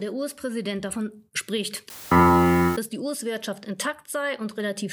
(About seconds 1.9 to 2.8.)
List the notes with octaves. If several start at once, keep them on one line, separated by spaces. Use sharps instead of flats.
F2 B5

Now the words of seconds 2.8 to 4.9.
dass die US-Wirtschaft intakt sei und relativ